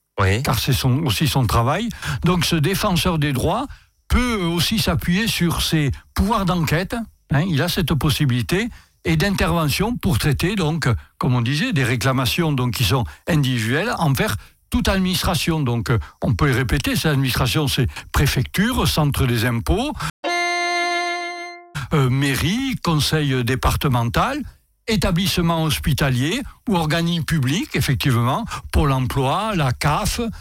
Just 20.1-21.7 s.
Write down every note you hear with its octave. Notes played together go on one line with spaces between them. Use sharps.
F4 C7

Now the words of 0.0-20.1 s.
Oui. car c'est son, aussi son travail. Donc, ce défenseur des droits peut aussi s'appuyer sur ses pouvoirs d'enquête. hein. il a cette possibilité et d'intervention pour traiter, donc, comme on disait, des réclamations donc, qui sont individuelles envers toute administration. Donc, euh, on peut y répéter, cette administration, c'est préfecture, centre des impôts,